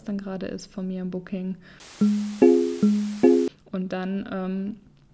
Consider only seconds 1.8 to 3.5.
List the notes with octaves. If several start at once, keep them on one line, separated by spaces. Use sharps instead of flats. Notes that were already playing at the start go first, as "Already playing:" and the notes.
G#3
C4 F4 G#4
G#3
C4 F4 G#4